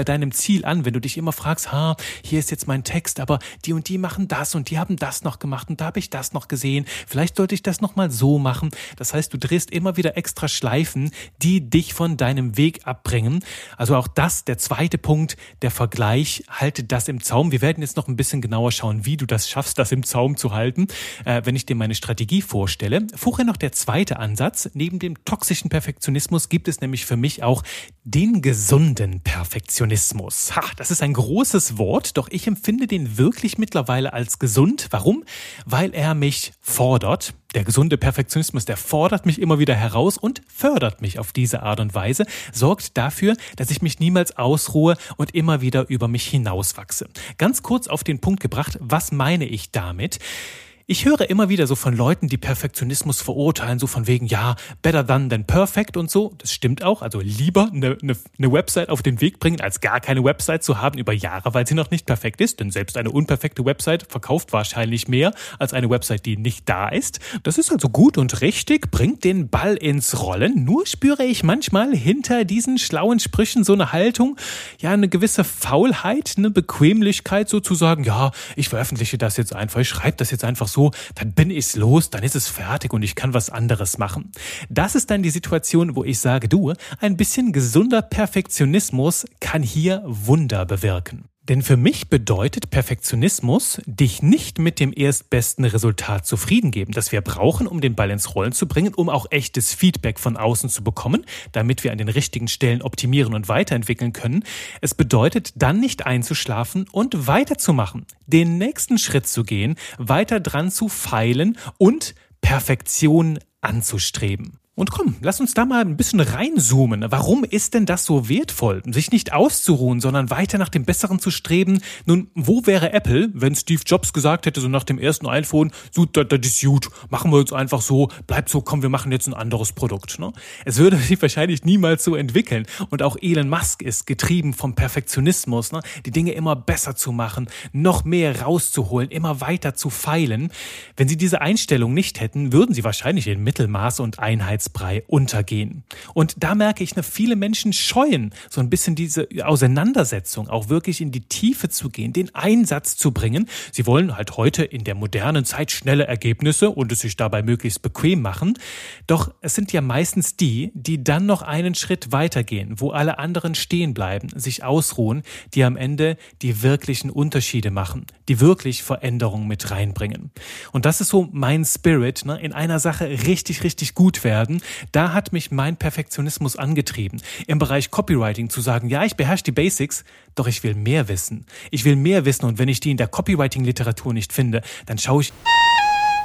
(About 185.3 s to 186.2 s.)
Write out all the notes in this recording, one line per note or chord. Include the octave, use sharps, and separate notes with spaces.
A#5
G#5